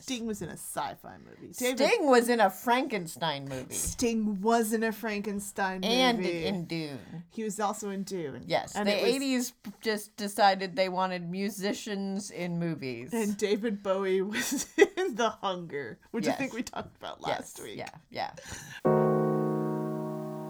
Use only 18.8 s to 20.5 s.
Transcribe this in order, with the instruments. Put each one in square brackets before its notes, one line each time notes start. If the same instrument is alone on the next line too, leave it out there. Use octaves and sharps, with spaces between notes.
[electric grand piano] D#3 A3 D#4 F#4 C5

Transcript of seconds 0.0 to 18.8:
Sting was in a sci-fi movie. David Sting was in a Frankenstein movie. Sting was in a Frankenstein movie. And in Dune. He was also in Dune. Yes, and the was- 80s just decided they wanted musicians in movies. And David Bowie was in The Hunger, which I think we talked about last Yes, week. Yeah, yeah.